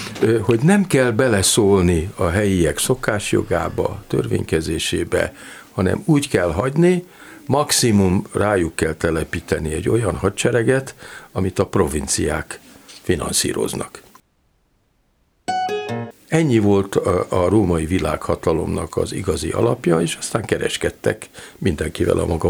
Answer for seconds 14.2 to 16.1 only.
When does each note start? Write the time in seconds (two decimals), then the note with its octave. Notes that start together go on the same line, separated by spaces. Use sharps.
15.48 F#5
15.69 G#4
15.89 A#2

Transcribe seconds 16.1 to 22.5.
Ennyi volt a, a római világhatalomnak az igazi alapja, és aztán kereskedtek mindenkivel a maga